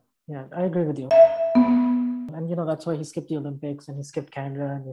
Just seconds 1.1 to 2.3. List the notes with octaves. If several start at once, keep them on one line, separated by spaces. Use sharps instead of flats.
E5
B3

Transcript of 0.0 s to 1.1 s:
Yeah, I agree with you.